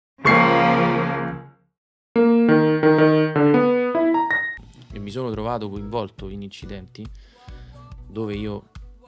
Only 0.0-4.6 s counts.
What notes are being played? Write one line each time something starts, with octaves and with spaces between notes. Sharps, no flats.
C#2 C#3 F3 A#3 C#6 C7
A#3
D#3
D#3
D#3
D3
B3
E4
A#5
A#6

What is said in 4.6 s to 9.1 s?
e mi sono trovato coinvolto in incidenti dove io